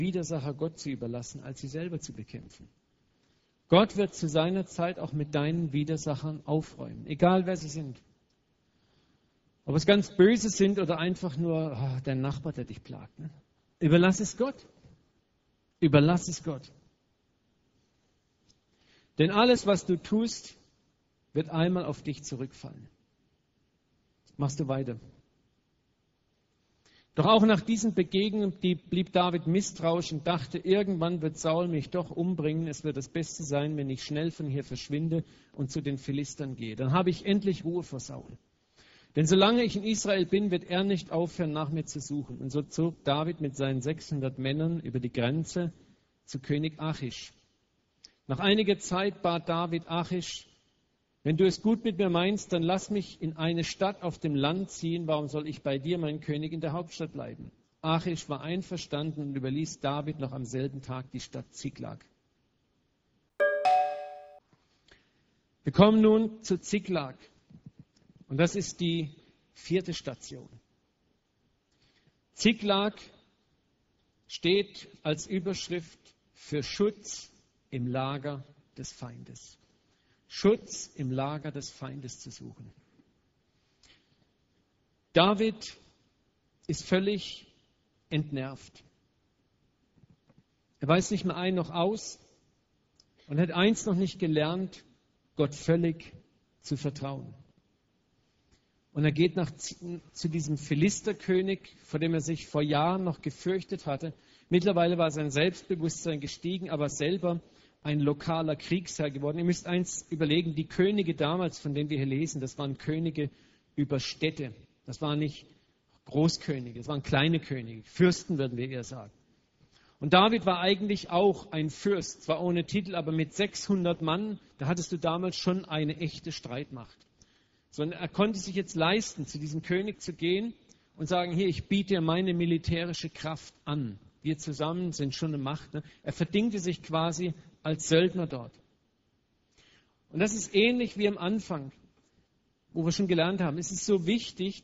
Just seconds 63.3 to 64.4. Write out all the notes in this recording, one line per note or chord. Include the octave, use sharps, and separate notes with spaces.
G#4 D5
F#5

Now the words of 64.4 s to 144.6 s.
Wir kommen nun zu Ziklag. Und das ist die vierte Station. Ziklag steht als Überschrift für Schutz im Lager des Feindes. Schutz im Lager des Feindes zu suchen. David ist völlig entnervt. Er weiß nicht mehr ein noch aus und hat eins noch nicht gelernt, Gott völlig zu vertrauen. Und er geht nach, zu diesem Philisterkönig, vor dem er sich vor Jahren noch gefürchtet hatte. Mittlerweile war sein Selbstbewusstsein gestiegen, aber selber ein lokaler Kriegsherr geworden. Ihr müsst eins überlegen, die Könige damals, von denen wir hier lesen, das waren Könige über Städte. Das waren nicht Großkönige, das waren kleine Könige, Fürsten würden wir eher sagen. Und David war eigentlich auch ein Fürst, zwar ohne Titel, aber mit 600 Mann, da hattest du damals schon eine echte Streitmacht. Sondern er konnte sich jetzt leisten, zu diesem König zu gehen und sagen, hier, ich biete dir meine militärische Kraft an. Wir zusammen sind schon eine Macht. Ne? Er verdingte sich quasi als Söldner dort. Und das ist ähnlich wie am Anfang, wo wir schon gelernt haben. Es ist so wichtig,